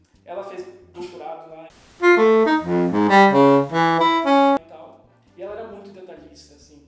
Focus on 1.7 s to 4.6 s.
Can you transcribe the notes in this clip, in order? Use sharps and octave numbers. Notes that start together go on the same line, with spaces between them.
F4
A3
D#4
F2
G#2
G3
C#3
E3
E4
C#4